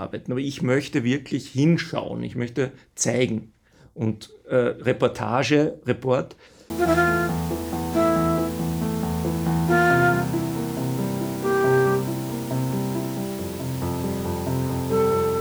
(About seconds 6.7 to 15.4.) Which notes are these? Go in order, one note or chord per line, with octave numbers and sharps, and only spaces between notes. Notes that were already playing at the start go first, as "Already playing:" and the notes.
Already playing: E2 E3 A3
F4
E2 E4
F4
A3
E2
E3
E2
A3 E4
E2
E3
E2
A3
E2
E3
E2
A#3 F4
C3
G3
E4
A#3
C3
G3
E4
A#3 G4
C3
G3
E4
A#3
C3
G3
E4
G3
F2
C3
F2
G3
F2
C3
F2
G3 A4
F2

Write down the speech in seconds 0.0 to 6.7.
arbeiten. Aber ich möchte wirklich hinschauen. Ich möchte zeigen. Und äh, Reportage, Report